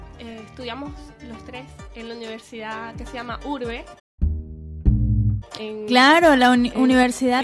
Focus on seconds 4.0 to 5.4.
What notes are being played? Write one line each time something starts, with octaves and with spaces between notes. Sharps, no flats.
D#2
A#1 G#2